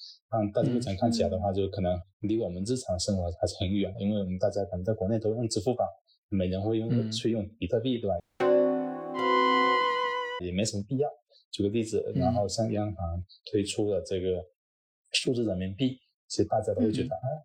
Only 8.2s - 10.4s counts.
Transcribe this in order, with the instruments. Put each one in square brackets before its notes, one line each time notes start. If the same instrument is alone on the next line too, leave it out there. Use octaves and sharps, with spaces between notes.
[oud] E3 D4 [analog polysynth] C4 F#4
[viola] B4 B5 [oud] F5 [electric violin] C6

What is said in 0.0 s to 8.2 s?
但大家目前看起来的话，就可能离我们日常生活还是很远，因为我们大家可能在国内都用支付宝，每人会用去用比特币，对吧？